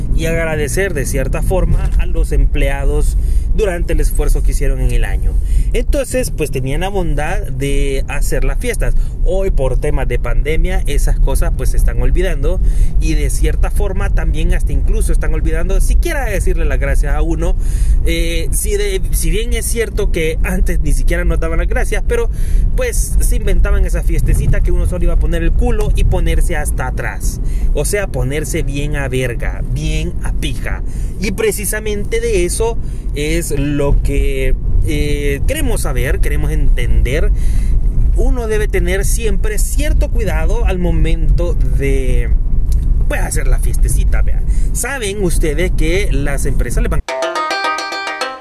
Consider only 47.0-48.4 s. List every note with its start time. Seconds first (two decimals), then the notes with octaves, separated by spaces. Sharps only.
47.08 C3
47.22 F3
47.35 D#4
47.51 G4
47.64 D#4
47.78 G4
47.92 G4
48.07 D#3
48.21 C4